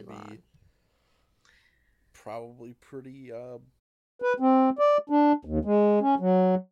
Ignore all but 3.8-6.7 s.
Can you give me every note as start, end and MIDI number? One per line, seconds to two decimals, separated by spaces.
4.22 4.33 71
4.40 4.70 60
4.79 4.98 74
5.10 5.32 62
5.45 5.59 39
5.65 5.99 56
6.01 6.15 61
6.20 6.55 54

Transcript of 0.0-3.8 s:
too be long. probably pretty uh,